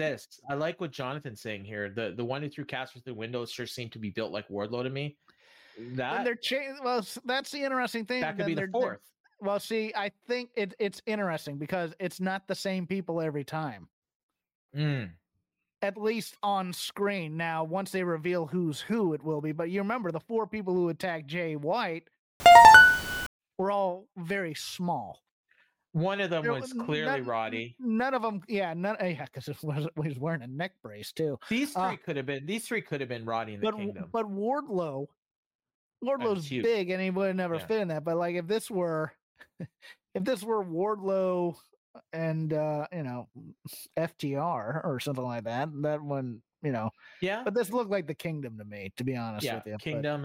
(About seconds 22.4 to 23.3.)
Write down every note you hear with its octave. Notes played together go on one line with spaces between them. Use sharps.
F5
A#5
A5
F#6